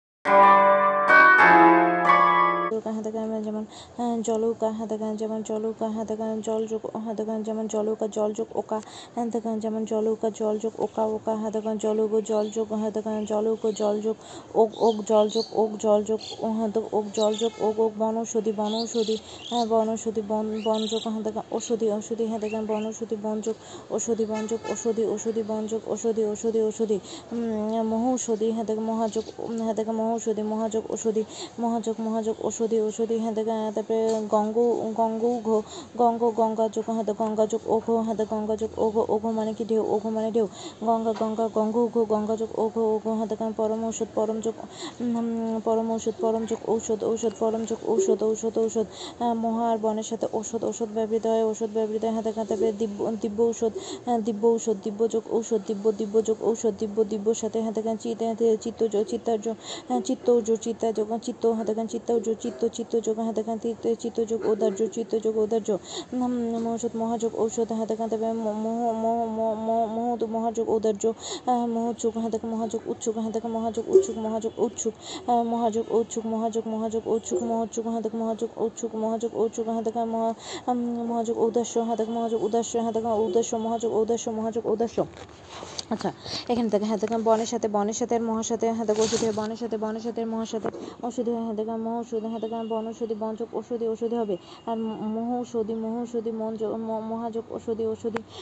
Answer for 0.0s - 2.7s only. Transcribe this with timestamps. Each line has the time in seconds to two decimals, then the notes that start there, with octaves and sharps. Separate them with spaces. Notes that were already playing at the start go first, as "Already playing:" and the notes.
0.25 D3 G3
0.43 D5
1.08 D#4 F#4 D#5
1.38 F3 E4 G#4 A4
2.05 D5 B5 C#6